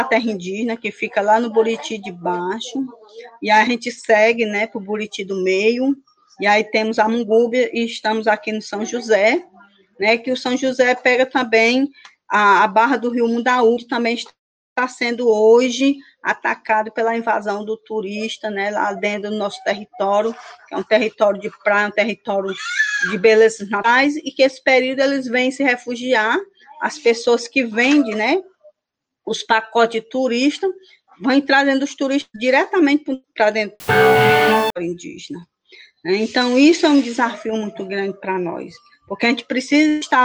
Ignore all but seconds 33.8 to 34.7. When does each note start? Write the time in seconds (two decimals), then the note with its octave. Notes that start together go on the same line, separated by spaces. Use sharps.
33.89 C2 A4 F#5 G6
34.16 B2 G#3
34.29 G#3 D4
34.47 A3 F#5 A5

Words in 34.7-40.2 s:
do indígena. Então, isso é um desafio muito grande para nós, porque a gente precisa estar